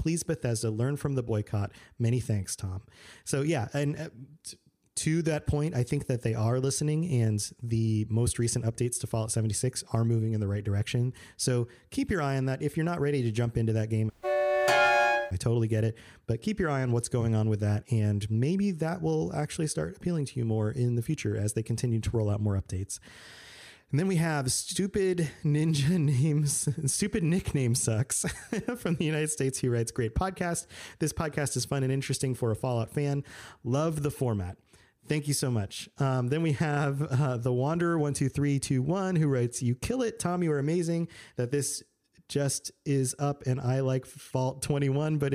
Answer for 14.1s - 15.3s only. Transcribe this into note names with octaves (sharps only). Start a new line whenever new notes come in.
F#4 D5
F4 F#5 G#5